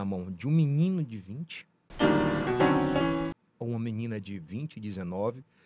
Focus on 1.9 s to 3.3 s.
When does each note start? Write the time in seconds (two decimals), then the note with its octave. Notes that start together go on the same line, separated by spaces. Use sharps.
1.99 D1 D#3 G3 A#3 D4 G7
2.47 B2
2.60 D3 D#3 F#3 C4 C#4
2.96 E3 C#4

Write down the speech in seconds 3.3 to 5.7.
ou uma menina de 20, 19,